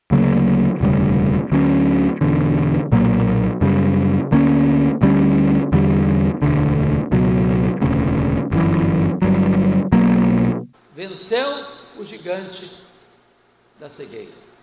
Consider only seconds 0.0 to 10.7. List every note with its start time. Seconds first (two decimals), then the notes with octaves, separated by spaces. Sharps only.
0.11 D2 C#3 F#3 A#3
0.81 E1 D2 C#3 G3
1.52 D2 D3 F#3 C#4
2.21 E1 E2 D3
2.92 B1 A#2 F#3 A#3
3.61 F#2 C#3 G3
4.32 D2 D3 A#3 C#4
5.02 D2 D3 G3 C#4
5.72 E2 D3 G3
6.42 E1 D2 D3
7.12 C#2 B2 F#3
7.81 E1 D2 C#3
8.51 G1 F#2 E3
9.22 G1 G2 F#3
9.92 B1 B2 F#3 A#3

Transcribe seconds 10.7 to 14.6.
Venceu o gigante da cegueira.